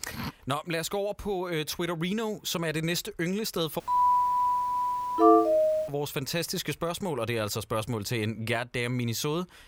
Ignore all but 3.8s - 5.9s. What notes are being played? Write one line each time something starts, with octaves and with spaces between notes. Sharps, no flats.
B5
E4 A4 F5 D6
D#5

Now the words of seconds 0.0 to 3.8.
Nå, lad os gå over på øh, Twitter Reno, som er det næste ynglested for